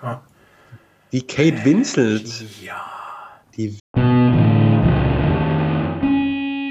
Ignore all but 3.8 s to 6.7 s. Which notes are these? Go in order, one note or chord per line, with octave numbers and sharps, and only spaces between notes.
B2 B3
A2 D3 E3
C#2 A#2 C#3 F3
F2 D#3
C#4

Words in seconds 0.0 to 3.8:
ha? Die Kate Winslet. Ja. Die